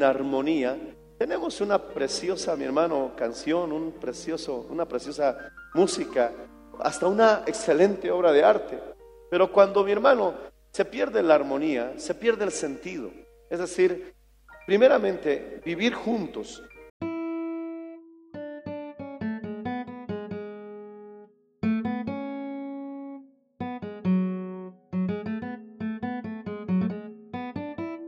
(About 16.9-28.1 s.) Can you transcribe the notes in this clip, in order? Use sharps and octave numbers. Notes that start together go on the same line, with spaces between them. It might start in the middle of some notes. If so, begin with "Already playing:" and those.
E4
D4
D4
C#4
A3
G#3
B3
B3
G#3
G#3
A3
B3
C#4
B3
G#3
F#3
F#3
G#3
A3
B3
A3
B3
A3
G#3
F#3
A3
G#3
B3
D4
E4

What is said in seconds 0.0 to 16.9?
armonía, tenemos una preciosa, mi hermano, canción, un precioso, una preciosa música, hasta una excelente obra de arte. Pero cuando, mi hermano, se pierde la armonía, se pierde el sentido. Es decir, primeramente, vivir juntos,